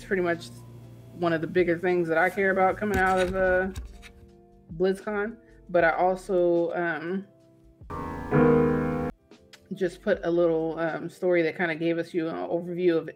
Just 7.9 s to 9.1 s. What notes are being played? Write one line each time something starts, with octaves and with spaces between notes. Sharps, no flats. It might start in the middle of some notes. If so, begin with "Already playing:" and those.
Already playing: F#1 E2
D#2 D#3 G#3 B3